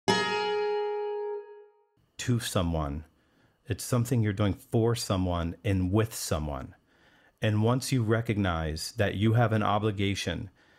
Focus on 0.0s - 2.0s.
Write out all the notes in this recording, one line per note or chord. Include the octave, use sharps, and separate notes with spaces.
G#4 A#4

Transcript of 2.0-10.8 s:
to someone. It's something you're doing for someone and with someone. And once you recognize that you have an obligation